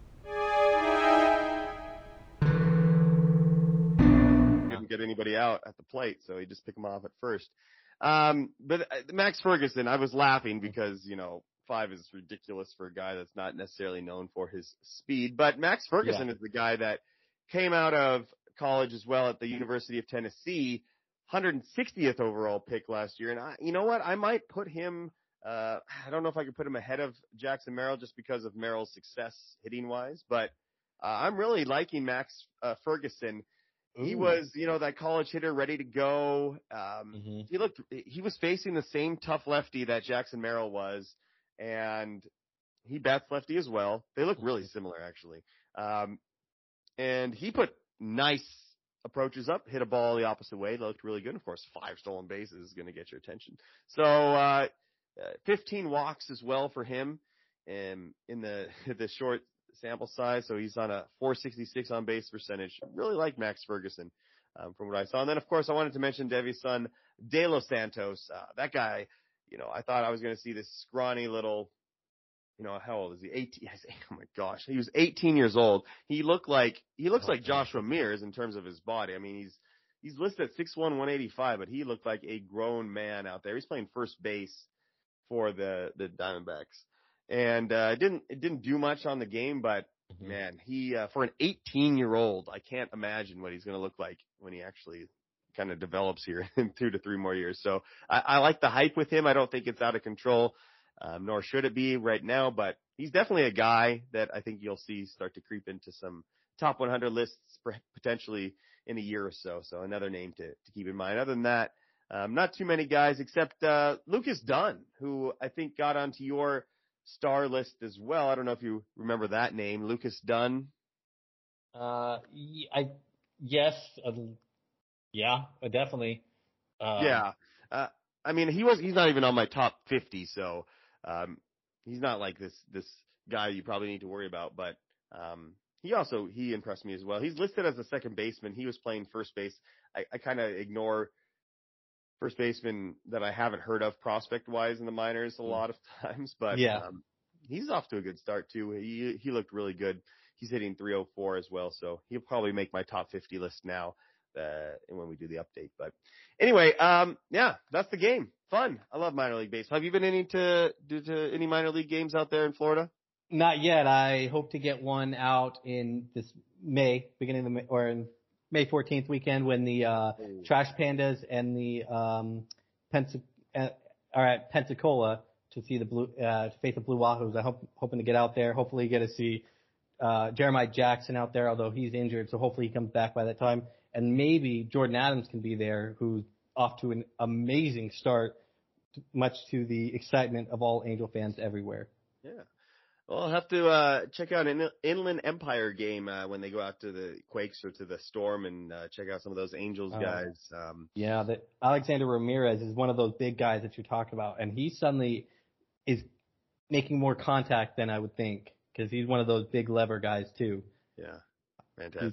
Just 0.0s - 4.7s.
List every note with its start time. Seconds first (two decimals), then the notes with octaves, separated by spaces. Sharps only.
0.23 G#4 D5 G#5
0.70 D#4 E4 G#4 E5 G5 G#5
2.42 D3 E3
3.98 A#1 B3 C#4 D4